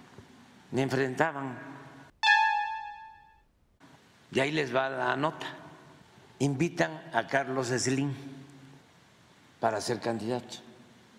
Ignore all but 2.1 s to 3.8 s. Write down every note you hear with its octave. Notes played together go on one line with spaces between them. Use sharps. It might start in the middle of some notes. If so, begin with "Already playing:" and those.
G#5 A5